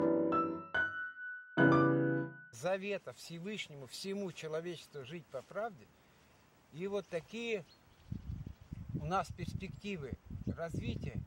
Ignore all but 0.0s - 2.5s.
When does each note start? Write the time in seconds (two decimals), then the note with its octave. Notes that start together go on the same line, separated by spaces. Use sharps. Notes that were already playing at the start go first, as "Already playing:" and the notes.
Already playing: F#2 E3 G3 B3 D4
0.32 E6
0.74 F#6
1.57 C#3 E3 G3 B3 F#6
1.72 D6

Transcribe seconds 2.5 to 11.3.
завета Всевышнему, всему человечеству жить по правде. И вот такие у нас перспективы развития,